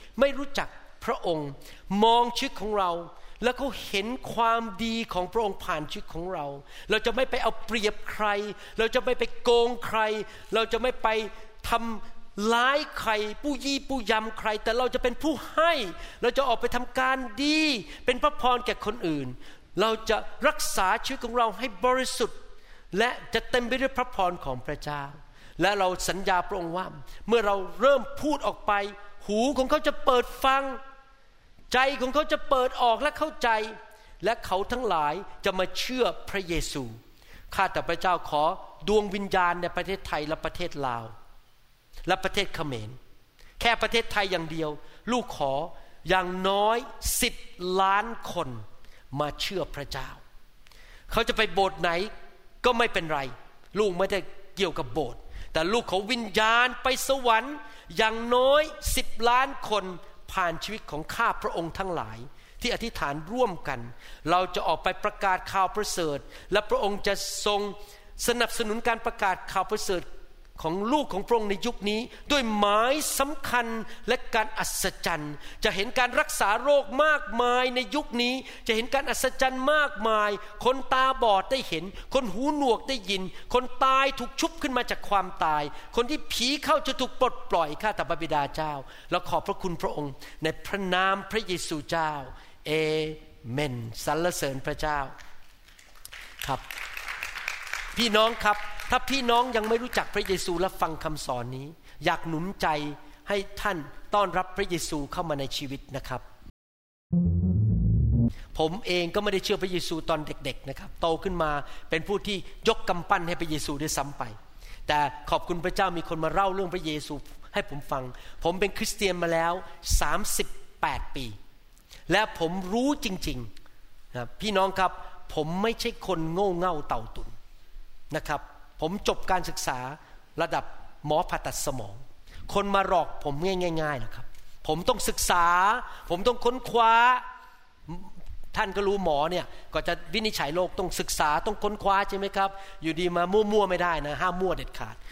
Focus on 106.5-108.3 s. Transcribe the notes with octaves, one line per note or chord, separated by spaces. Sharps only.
F3
F2
F#3
A2
A1
A2
C#2
A#2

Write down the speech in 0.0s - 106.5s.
ไม่รู้จักพระองค์มองชีวิตของเราแล้วเขาเห็นความดีของพระองค์ผ่านชีวิตของเราเราจะไม่ไปเอาเปรียบใครเราจะไม่ไปโกงใครเราจะไม่ไปทำร้ายใครผู้ยี่ผู้ยำใคร แต่เราจะเป็นผู้ให้เราจะออกไปทำการดีเป็นพระพรแก่คนอื่นเราจะรักษาชีวิตของเราให้บริสุทธิ์และจะเต็มไปด้วยพระพรของพระเจ้าและเราสัญญาพระองค์ว่าเมื่อเราเริ่มพูดออกไปหูของเขาจะเปิดฟังใจของเขาจะเปิดออกและเข้าใจและเขาทั้งหลายจะมาเชื่อพระเยซูข้าแต่พระเจ้าขอดวงวิญญาณในประเทศไทยและประเทศลาวและประเทศเขมรแค่ประเทศไทยอย่างเดียวลูกขออย่างน้อยสิบล้านคนมาเชื่อพระเจ้าเขาจะไปโบสถ์ไหนก็ไม่เป็นไรลูกไม่ได้เกี่ยวกับโบสถ์แต่ลูกเขาวิญญาณไปสวรรค์อย่างน้อยสิบล้านคนผ่านชีวิตของข้าพระองค์ทั้งหลายที่อธิษฐานร่วมกันเราจะออกไปประกาศข่าวประเสริฐและพระองค์จะทรงสนับสนุนการประกาศข่าวประเสริฐของลูกของพระองค์ในยุคนี้ด้วยหมายสำคัญและการอัศจรรย์จะเห็นการรักษาโรคมากมายในยุคนี้จะเห็นการอัศจรรย์มากมายคนตาบอดได้เห็นคนหูหนวกได้ยินคนตายถูกชุบขึ้นมาจากความตายคนที่ผีเข้าจะถูกปลดปล่อยข้าแต่พระบิดาเจ้าเราขอบพระคุณพระองค์ ในพระนามพระเยซูเจ้าเอเมนสรรเสริญพระเจ้าครับพี่น้องครับถ้าพี่น้องยังไม่รู้จักพระเยซูและฟังคำสอนนี้อยากหนุนใจให้ท่านต้อนรับพระเยซูเข้ามาในชีวิตนะครับ